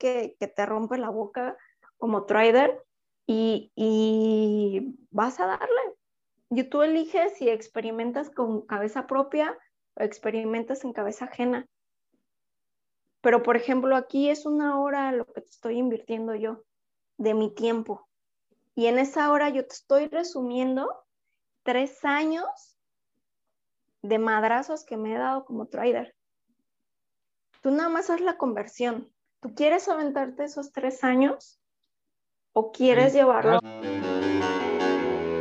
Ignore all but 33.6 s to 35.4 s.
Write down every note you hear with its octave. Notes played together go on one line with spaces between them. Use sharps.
A2
G2
F#2
G2
F#2
E2
F#2
E2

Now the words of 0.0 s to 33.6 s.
que, que, te rompe la boca como trader y, y vas a darle. Y tú eliges si experimentas con cabeza propia experimentas en cabeza ajena. Pero, por ejemplo, aquí es una hora lo que estoy invirtiendo yo de mi tiempo. Y en esa hora yo te estoy resumiendo tres años de madrazos que me he dado como trader. Tú nada más haz la conversión. ¿Tú quieres aventarte esos tres años o quieres llevarlo